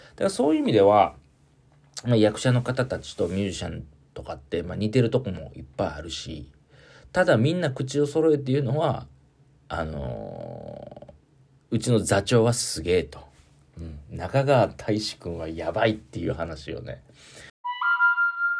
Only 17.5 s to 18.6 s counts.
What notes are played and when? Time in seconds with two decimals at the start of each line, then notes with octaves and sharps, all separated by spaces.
17.65 B5
17.82 F6
17.99 F6
18.17 F6
18.34 F6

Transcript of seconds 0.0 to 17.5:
らそういう意味では、まあ、役者の方たちとミュージシャンとかって、まあ、似てるとこもいっぱいあるし、ただみんな口を揃えて言うのは、あのー、うちの座長はすげえと。うん、中川大志くんはやばいっていう話をね、